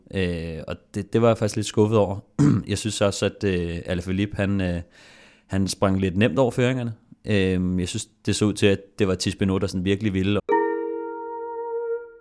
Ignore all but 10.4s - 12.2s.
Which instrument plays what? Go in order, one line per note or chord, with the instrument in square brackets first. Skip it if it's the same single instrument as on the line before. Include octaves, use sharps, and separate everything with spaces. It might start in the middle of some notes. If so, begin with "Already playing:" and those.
[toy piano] E4 G#4 [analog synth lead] A#4